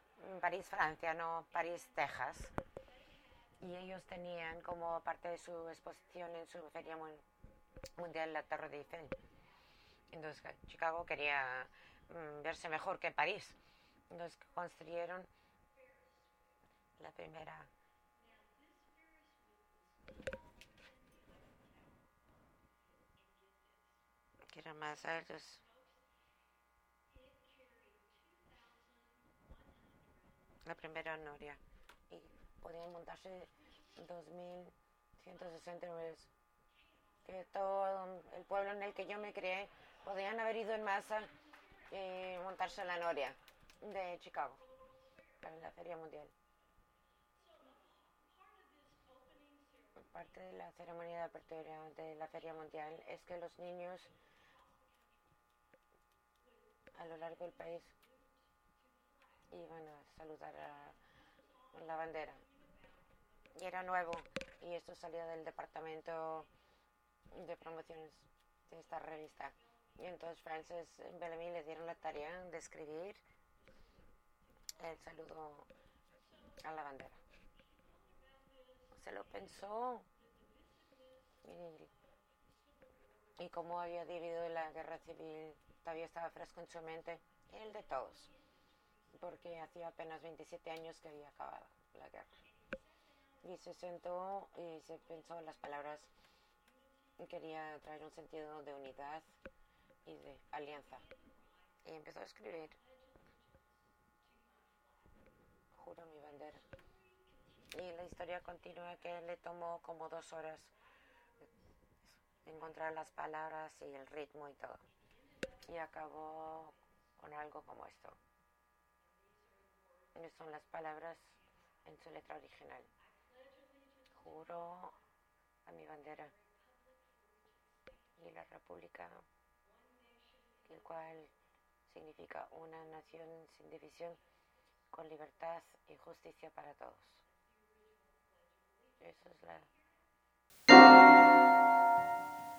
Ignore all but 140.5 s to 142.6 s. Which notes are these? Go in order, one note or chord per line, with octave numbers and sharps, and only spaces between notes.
C4 D4 F#4 F5 A#5 C7